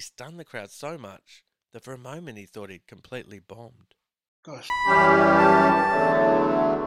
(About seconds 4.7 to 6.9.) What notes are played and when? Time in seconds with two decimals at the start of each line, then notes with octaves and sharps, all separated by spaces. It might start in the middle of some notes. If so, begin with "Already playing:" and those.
Already playing: B5
4.85 F#2 E3 G3 C#4 G4
5.38 A5
5.89 E2 D3 F#3 A3